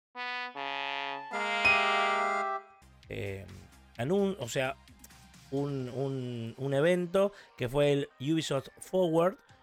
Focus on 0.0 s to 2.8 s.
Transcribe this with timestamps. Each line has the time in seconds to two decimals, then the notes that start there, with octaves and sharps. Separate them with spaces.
0.16 B3
0.56 C#3 A5
1.33 G#3 A#3 F5
1.65 G4 E5 D#7